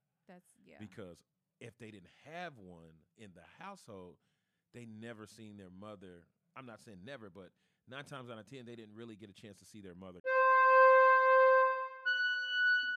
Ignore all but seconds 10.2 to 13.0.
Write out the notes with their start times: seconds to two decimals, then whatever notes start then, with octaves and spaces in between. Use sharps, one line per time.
10.26 C5
12.06 F#6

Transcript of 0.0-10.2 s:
That's yeah. Because if they didn't have one in the household, they never seen their mother. I'm not saying never, but nine times out of ten, they didn't really get a chance to see their mother